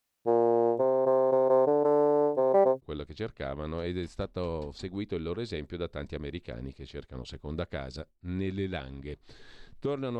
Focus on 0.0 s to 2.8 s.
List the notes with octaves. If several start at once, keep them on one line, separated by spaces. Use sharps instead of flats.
A#2
C3
C3
C3
C3
D3
D3
C3
G3
C3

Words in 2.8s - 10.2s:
quello che cercavano ed è stato seguito il loro esempio da tanti americani che cercano seconda casa nelle langhe. Tornano